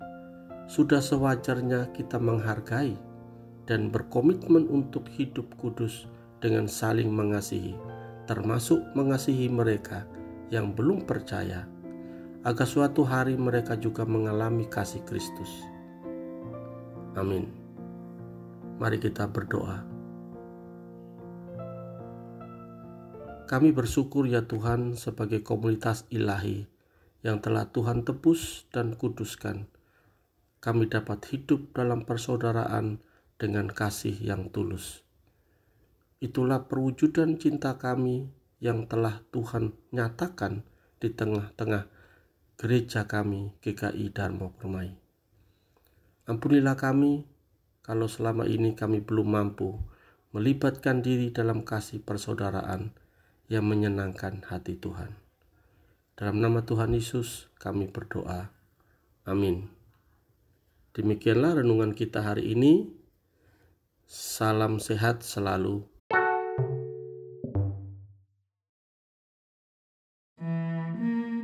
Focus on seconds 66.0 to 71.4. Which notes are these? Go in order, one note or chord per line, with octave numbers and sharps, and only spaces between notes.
F#4 A4
C3
G2
E3
A#3